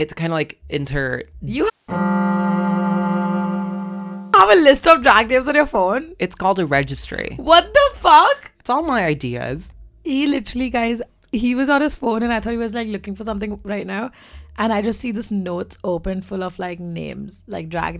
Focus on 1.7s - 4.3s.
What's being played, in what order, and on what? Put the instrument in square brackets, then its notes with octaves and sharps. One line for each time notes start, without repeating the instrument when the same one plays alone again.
[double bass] F3 G3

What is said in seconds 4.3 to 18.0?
have a list of drag names on your phone. It's called a registry. What the fuck? It's all my ideas. He literally, guys, he was on his phone and I thought he was like looking for something right now. And I just see this notes open full of like names, like drag